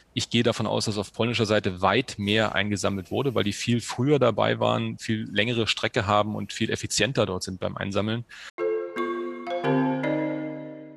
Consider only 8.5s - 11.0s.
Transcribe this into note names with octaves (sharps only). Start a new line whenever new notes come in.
F4 A4 C5
B3 F4 C#6
C5 F5
D3 C4 G4 A#4 C5 A5
D#4 A#4 D5 D#5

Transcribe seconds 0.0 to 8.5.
Ich gehe davon aus, dass auf polnischer Seite weit mehr eingesammelt wurde, weil die viel früher dabei waren, viel längere Strecke haben und viel effizienter dort sind beim Einsammeln.